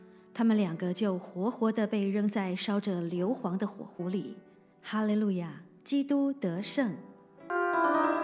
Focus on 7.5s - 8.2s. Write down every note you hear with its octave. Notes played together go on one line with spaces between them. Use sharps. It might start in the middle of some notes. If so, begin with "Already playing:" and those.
Already playing: F4 G4
E4
D4
D#4
E4